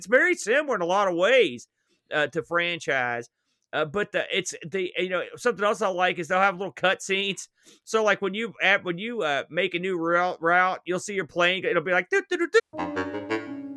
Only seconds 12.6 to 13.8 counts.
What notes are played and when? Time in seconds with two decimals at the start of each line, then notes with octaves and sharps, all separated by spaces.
12.73 D#4
12.78 F2 D4
12.96 F#2
13.13 G#2
13.30 A2
13.47 C#4